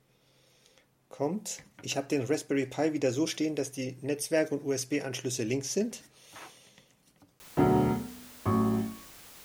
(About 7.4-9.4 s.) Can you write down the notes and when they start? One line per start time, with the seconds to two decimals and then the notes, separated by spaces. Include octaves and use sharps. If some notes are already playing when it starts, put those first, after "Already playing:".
7.57 E1 D2 D3 F#3
8.45 A1 A2 F#3 C#6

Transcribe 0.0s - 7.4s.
kommt. Ich habe den Raspberry Pi wieder so stehen, dass die Netzwerk- und USB-Anschlüsse links sind.